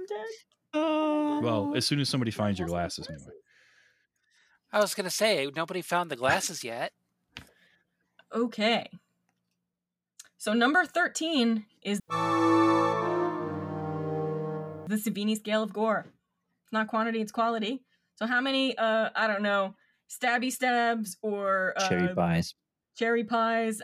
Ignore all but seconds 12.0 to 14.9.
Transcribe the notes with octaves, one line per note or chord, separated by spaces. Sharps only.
A2 E3 A5 C#6 D6 E6
D#4 F4
G2 D#3